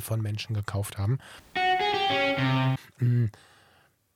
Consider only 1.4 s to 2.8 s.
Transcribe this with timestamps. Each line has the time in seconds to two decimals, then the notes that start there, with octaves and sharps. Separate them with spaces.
1.57 F#4
1.81 G#4
1.94 G4
2.10 C#4
2.38 C3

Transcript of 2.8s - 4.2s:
mm,